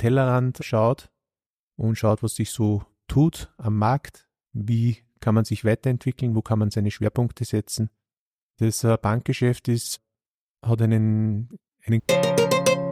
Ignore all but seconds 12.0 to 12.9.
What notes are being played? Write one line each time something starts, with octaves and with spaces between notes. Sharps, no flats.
C#3 F3 C5
A#4
A#4
C5
C5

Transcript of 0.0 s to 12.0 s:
Tellerrand schaut und schaut, was sich so tut am Markt, wie kann man sich weiterentwickeln, wo kann man seine Schwerpunkte setzen. Das äh, Bankgeschäft ist, hat einen einen